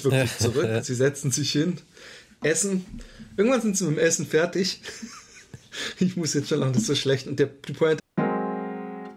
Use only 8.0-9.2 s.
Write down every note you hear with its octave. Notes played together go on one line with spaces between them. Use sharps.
F#3 G#3 C4 G#4 A#4